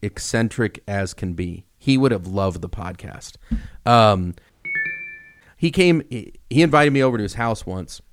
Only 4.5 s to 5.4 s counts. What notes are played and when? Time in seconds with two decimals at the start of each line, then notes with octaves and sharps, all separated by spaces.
4.65 C#7
4.75 A6
4.85 D7